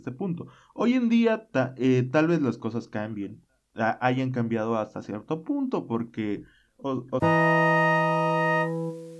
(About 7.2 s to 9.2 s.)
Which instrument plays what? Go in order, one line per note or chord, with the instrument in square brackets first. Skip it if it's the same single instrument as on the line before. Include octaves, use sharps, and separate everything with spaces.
[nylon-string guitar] E3 [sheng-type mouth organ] D#5 A#5